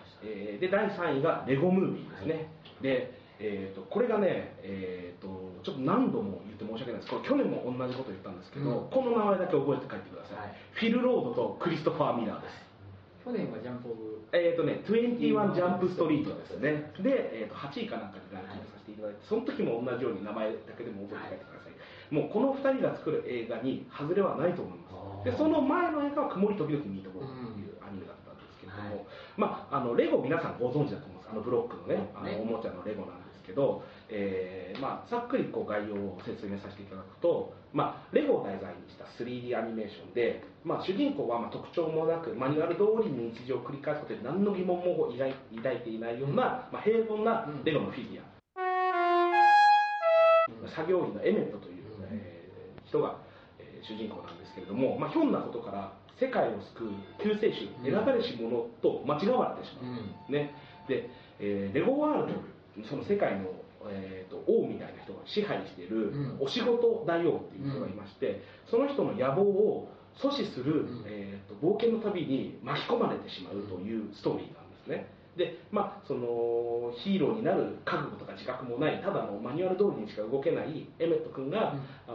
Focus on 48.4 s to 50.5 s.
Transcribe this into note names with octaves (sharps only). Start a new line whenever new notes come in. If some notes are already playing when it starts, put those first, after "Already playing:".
F#4
F4
G#5
E5